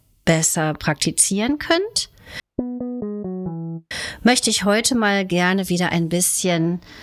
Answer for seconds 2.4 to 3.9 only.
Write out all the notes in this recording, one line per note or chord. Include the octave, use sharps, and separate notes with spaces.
B3
B3
G#3
F#3
E3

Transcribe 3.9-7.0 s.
möchte ich heute mal gerne wieder ein bisschen